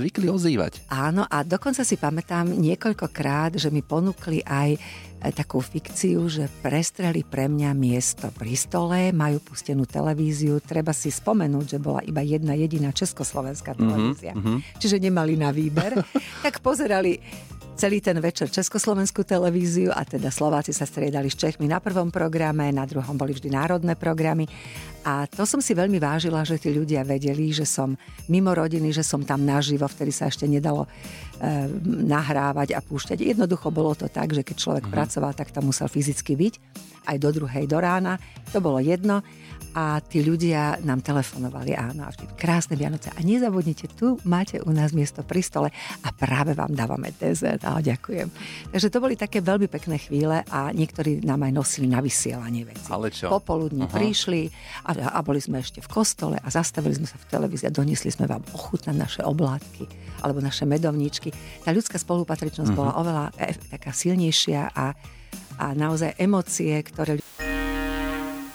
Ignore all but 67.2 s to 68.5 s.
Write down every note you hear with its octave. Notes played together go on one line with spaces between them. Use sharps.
E1 D#3 C#4 A#6 D#7